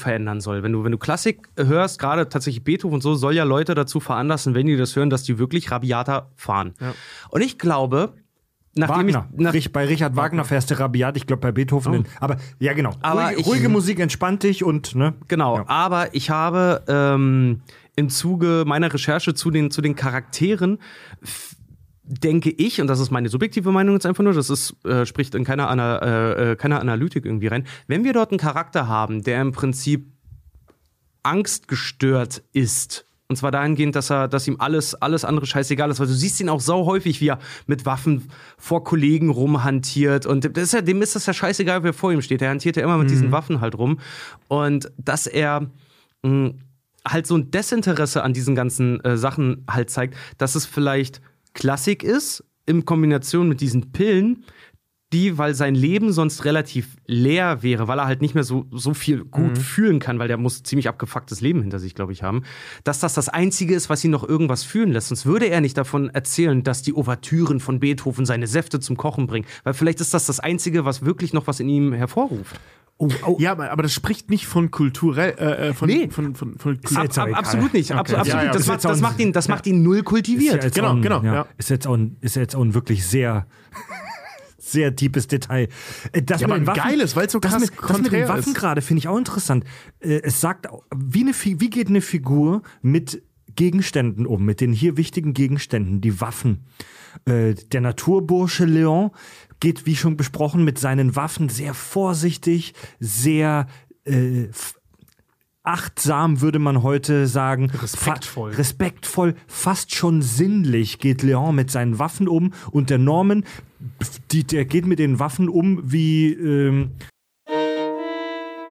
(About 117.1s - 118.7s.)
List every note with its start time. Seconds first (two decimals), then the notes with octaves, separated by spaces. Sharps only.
117.49 D#4 A#4
117.96 E4